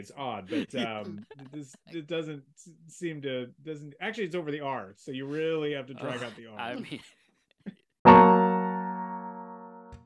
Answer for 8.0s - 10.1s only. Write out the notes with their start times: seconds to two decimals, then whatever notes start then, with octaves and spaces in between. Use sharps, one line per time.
8.05 F#3 A#3 A5 A#5 C#6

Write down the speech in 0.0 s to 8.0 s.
It's odd, but um, this it doesn't seem to doesn't actually. It's over the r, so you really have to drag Ugh, out the r. I mean,